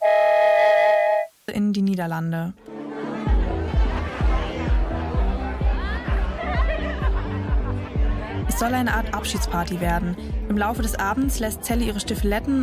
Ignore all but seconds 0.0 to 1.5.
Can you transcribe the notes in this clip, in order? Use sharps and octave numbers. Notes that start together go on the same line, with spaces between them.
D#5 E5 G#5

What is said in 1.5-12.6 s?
in die Niederlande. Es soll eine Art Abschiedsparty werden. Im Laufe des Abends lässt Sally ihre Stiefeletten